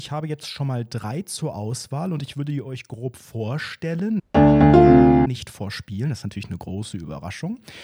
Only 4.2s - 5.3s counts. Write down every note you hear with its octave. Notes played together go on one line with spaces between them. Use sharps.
D2 D4
D2
F4
C3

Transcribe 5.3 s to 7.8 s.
nicht vorspielen. Das ist natürlich eine große Überraschung.